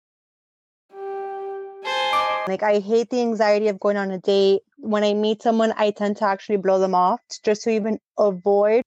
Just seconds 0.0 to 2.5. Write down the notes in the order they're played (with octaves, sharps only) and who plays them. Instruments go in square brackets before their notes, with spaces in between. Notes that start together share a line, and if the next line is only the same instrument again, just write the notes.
[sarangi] G4
[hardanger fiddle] C5 G#5 [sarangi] A5
[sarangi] D#5 [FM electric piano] D6